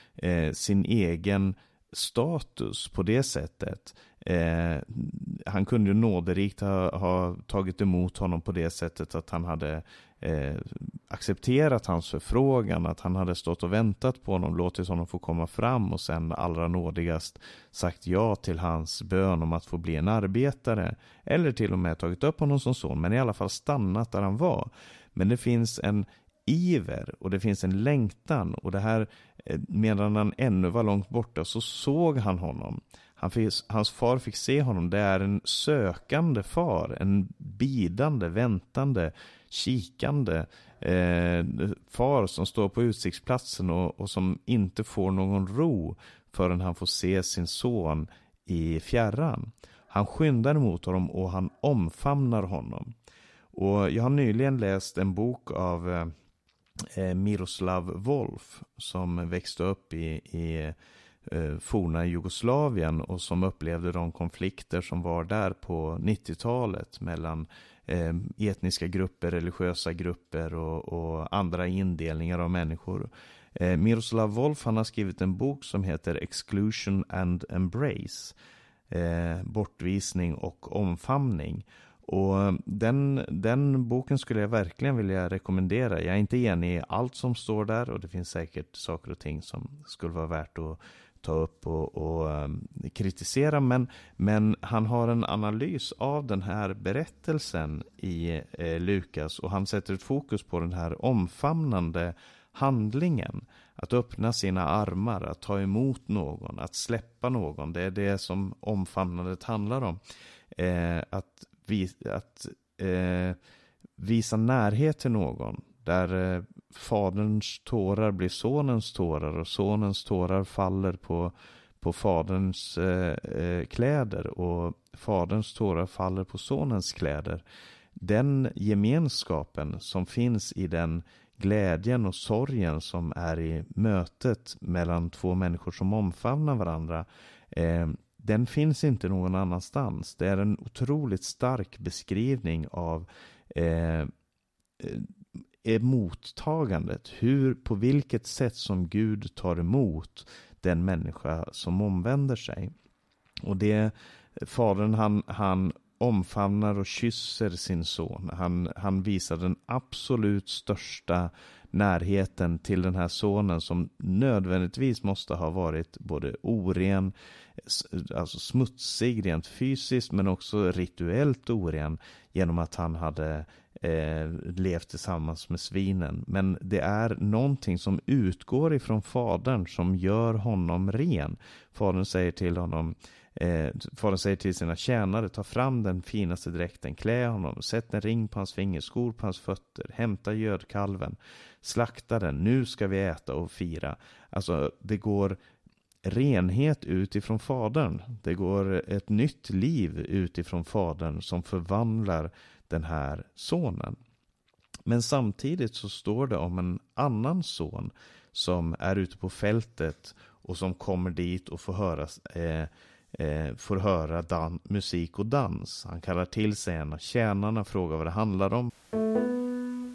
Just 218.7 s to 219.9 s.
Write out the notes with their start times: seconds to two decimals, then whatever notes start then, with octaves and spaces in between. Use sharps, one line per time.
218.93 A3
219.15 B3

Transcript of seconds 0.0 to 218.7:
eh, sin egen status på det sättet. Eh, han kunde ju nåderikt ha, ha, tagit emot honom på det sättet att han hade eh, accepterat hans förfrågan, att han hade stått och väntat på honom, låtit honom få komma fram och sen allra nådigast sagt ja till hans bön om att få bli en arbetare. Eller till och med tagit upp honom som son, men i alla fall stannat där han var. Men det finns en iver och det finns en längtan och det här eh, medan han ännu var långt borta så såg han honom. Han fick, hans far fick se honom. Det är en sökande far, en bidande, väntande, kikande eh, far som står på utsiktsplatsen och, och som inte får någon ro förrän han får se sin son i fjärran. Han skyndar mot honom och han omfamnar honom. Och jag har nyligen läst en bok av eh, Miroslav Wolf som växte upp i, i Eh, forna Jugoslavien och som upplevde de konflikter som var där på 90-talet mellan eh, etniska grupper, religiösa grupper och, och andra indelningar av människor. Eh, Miroslav Wolf han har skrivit en bok som heter Exclusion and Embrace. bortvisning och omfamning. Och den, den boken skulle jag verkligen vilja rekommendera. Jag är inte enig i allt som står där och det finns säkert saker och ting som skulle vara värt att ta upp och, och um, kritisera. Men, men han har en analys av den här berättelsen i eh, Lukas och han sätter ett fokus på den här omfamnande handlingen. Att öppna sina armar, att ta emot någon, att släppa någon. Det är det som omfamnandet handlar om. Eh, att vi, att eh, visa närhet till någon. Där eh, faderns tårar blir sonens tårar och sonens tårar faller på, på faderns eh, eh, kläder och faderns tårar faller på sonens kläder. Den gemenskapen som finns i den glädjen och sorgen som är i mötet mellan två människor som omfamnar varandra. Eh, den finns inte någon annanstans. Det är en otroligt stark beskrivning av eh, är mottagandet. Hur, på vilket sätt som Gud tar emot den människa som omvänder sig. Och det, fadern han, han omfamnar och kysser sin son. Han, han visar den absolut största närheten till den här sonen som nödvändigtvis måste ha varit både oren, alltså smutsig rent fysiskt men också rituellt oren genom att han hade eh, levt tillsammans med svinen. Men det är någonting som utgår ifrån fadern som gör honom ren. Fadern säger till honom Eh, fadern säger till sina tjänare, ta fram den finaste dräkten, klä honom, sätt en ring på hans finger, skor på hans fötter, hämta gödkalven, slakta den, nu ska vi äta och fira. Alltså, det går renhet utifrån fadern. Det går ett nytt liv utifrån fadern som förvandlar den här sonen. Men samtidigt så står det om en annan son som är ute på fältet och som kommer dit och får höra eh, eh, får höra dan musik och dans. Han kallar till sig en av tjänarna, frågar vad det handlar om.